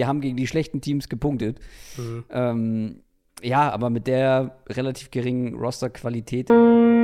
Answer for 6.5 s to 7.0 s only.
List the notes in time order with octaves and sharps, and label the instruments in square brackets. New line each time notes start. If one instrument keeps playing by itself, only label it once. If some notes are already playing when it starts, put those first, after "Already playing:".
Already playing: [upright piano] A#3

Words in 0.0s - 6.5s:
haben gegen die schlechten Teams gepunktet. Ähm, ja, aber mit der relativ geringen Rosterqualität